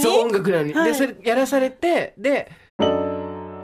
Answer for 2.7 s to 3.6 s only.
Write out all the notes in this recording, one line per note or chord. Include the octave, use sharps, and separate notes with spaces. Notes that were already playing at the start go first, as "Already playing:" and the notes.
F#2 F#3 D4 A4 D#5 F#7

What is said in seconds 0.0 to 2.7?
そう、音楽なのに。はいで、それやらされて、で、